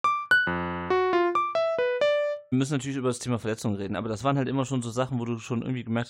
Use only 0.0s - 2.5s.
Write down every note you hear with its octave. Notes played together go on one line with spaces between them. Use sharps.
D6
F#6
F2
F#4
F4
D6
E5
B4
D5